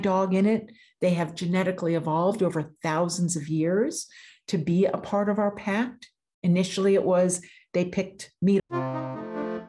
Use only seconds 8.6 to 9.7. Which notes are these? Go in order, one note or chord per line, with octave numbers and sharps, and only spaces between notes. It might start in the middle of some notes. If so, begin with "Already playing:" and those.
C3 F4
D#4
F3 A3 D#4
D4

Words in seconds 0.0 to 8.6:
dog in it. They have genetically evolved over thousands of years to be a part of our pack Initially, it was they picked meat